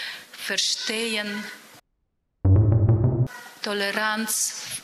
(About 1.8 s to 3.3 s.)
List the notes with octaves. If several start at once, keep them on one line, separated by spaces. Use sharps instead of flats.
G2
A2
A#2
A#2
C3